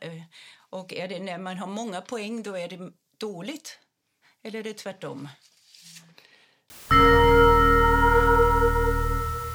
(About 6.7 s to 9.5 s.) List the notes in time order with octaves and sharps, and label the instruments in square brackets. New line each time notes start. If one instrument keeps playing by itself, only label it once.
[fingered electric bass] D#1 C#3 [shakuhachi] A#4 [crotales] E6 A#6 C7